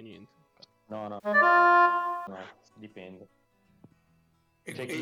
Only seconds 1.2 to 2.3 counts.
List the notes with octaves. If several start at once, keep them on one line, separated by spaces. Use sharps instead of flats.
G#3
D5
F4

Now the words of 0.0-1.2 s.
niente. No, no,